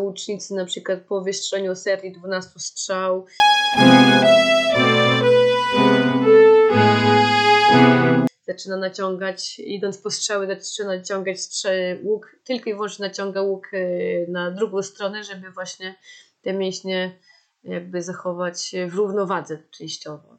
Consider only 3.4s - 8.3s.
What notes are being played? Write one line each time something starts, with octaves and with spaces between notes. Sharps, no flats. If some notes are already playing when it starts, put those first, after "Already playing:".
Already playing: G#5
C3 F3 G#3 B3 G#5
E5
B2 A3 C4 D5
B4
C3 G#3 B3
A4
A2 G#3 B3 G#4
C3 E3 B3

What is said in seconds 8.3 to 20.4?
zaczyna naciągać, idąc po strzały zaczyna naciągać łuk, tylko i wyłącznie naciąga łuk e, na drugą stronę, żeby właśnie te mięśnie jakby zachować w równowadze częściowo,